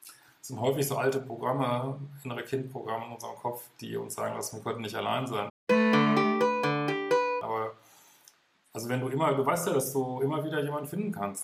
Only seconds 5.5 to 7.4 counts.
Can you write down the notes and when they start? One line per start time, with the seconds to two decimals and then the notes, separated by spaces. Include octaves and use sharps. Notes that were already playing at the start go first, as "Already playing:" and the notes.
5.69 A3 B4
5.93 D3
6.17 G4
6.41 B4
6.63 D3
6.88 G4
7.11 B4